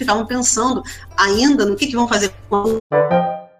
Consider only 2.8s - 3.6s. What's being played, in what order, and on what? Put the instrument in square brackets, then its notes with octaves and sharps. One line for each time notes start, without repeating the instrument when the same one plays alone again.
[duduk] D3 [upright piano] B4 D5
[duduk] F3 [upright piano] D#5 G5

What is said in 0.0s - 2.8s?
ficavam pensando ainda no que, que vão fazer com